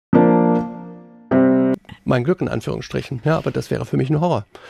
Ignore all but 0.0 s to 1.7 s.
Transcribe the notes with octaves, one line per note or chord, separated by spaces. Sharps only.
F3 A#3 D4
C3 G3 C4